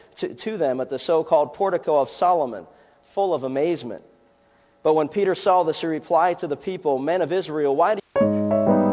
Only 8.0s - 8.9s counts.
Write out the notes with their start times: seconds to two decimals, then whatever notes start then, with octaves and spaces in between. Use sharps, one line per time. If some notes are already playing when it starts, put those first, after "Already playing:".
8.16 C#5
8.21 G#2 D#5
8.51 C#5 E5
8.67 G3 B3 D#4